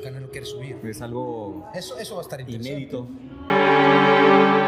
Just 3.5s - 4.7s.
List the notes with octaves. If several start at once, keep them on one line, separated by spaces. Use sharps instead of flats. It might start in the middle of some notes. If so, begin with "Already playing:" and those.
Already playing: D3 G3 C#4
G4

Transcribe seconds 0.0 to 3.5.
Canelo quiere subir. Es algo Eso, eso va a estar interesante. inédito.